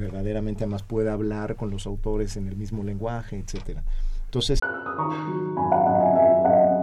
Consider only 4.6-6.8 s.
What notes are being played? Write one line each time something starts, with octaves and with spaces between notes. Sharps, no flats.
F#6
E6
D#6
D#3 A#5 C#6
F#3
F#2 G#5 B5
F#5 A#5
F#2 D#5 F#5
E5 G#5
F#2 E5 G#5
F#2 D#5 F#5